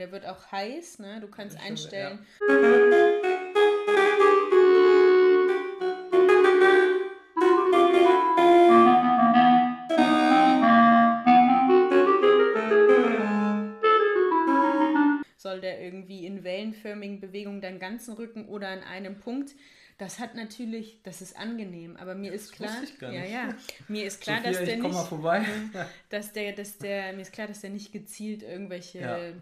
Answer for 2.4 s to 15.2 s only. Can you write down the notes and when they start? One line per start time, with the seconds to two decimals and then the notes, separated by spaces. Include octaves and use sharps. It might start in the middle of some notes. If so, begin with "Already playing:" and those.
Already playing: G#4
2.48 C#4
2.63 A#3
2.70 B3
2.92 F4
3.23 F#4
3.55 G#4
3.87 G#4
3.96 G4
4.05 G#4
4.20 G4 G#4
4.51 F#4 G#4
4.75 A4
4.84 G#4
5.48 G4
5.80 F#4
6.12 F4 F#4
6.28 G#4
6.44 G4
6.61 G4
7.36 E4
7.41 F4 F#4
7.57 G4
7.65 F#4
7.73 F4 G4
7.89 F4 F#4
8.05 E4 F#4
8.37 F4
8.69 A#3
8.85 B3
9.01 B3
9.17 A#3
9.33 B3
9.90 E4
9.97 B3 D#4
10.30 C4
10.62 A#3
11.26 B3
11.47 C4
11.69 F#4
11.90 C#4 F#4
12.06 G4
12.22 C4 G#4
12.39 A#4
12.54 A3 A4
12.71 G#4
12.87 C4 G#4
12.96 B3
13.02 A#3 A4
13.11 A3
13.19 G#3
13.83 A4
13.99 G#4
14.15 F#4
14.31 E4
14.47 C#4 E4
14.63 D#4
14.79 D#4
14.95 D4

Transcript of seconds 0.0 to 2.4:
Der wird auch heiß, ne? Du kannst schon, einstellen, ja.